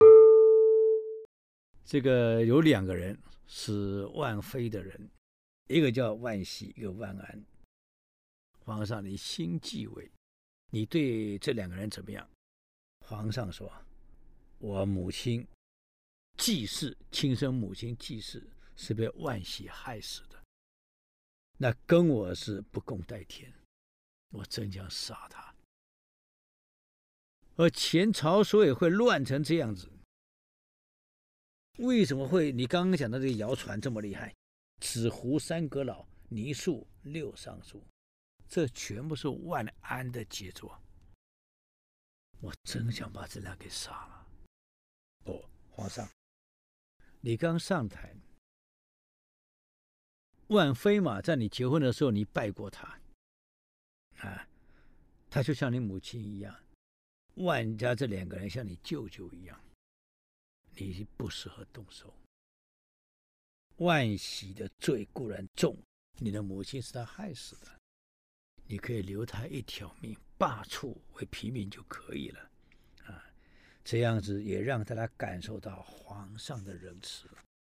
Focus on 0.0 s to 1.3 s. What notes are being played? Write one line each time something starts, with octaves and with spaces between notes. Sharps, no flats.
A4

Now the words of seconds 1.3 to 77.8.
这个有两个人是万妃的人，一个叫万喜，一个万安。皇上，你新继位，你对这两个人怎么样？皇上说：“我母亲季氏，亲生母亲季氏是被万喜害死的，那跟我是不共戴天，我真想杀他。而前朝所以会乱成这样子，为什么会？你刚刚讲的这个谣传这么厉害，纸糊三阁老，泥塑六尚书。”这全部是万安的杰作，我真想把这俩给杀了。哦，皇上，你刚上台，万妃嘛，在你结婚的时候你拜过他，啊，他就像你母亲一样，万家这两个人像你舅舅一样，你不适合动手。万喜的罪固然重，你的母亲是他害死的。你可以留他一条命，罢黜为平民就可以了，啊，这样子也让大家感受到皇上的仁慈。